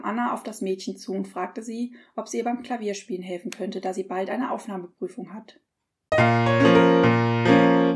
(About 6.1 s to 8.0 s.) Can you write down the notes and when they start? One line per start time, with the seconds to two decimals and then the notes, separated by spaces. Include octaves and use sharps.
6.12 D#5
6.18 A#2 F5
6.46 C#5
6.60 F3 A#3 C#4
6.75 A#4
7.03 A#2
7.45 F3 A#3 C#4